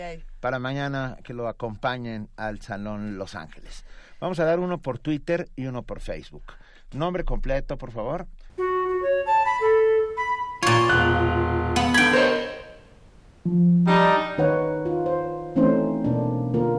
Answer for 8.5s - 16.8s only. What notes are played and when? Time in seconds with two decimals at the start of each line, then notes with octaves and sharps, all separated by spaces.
8.58 F#4
8.89 F#4
9.02 C#5
9.26 A5
9.45 B5
9.61 A4
10.17 B5
10.63 A#2 F4 C#5
10.89 E1 F#6
11.76 B3
11.94 D3 G5 B5 G#6
12.13 A#4 C5 C#5 D#5
13.46 F3
13.87 G3 D4 D#4
14.38 D#3 D#4 B4 C#5 F#5
14.86 F4
15.06 C5
15.56 E3 A3 C4 C#4 D#4 C5
16.04 B2 A#3 D4
16.54 D3 A#3 F4 A#4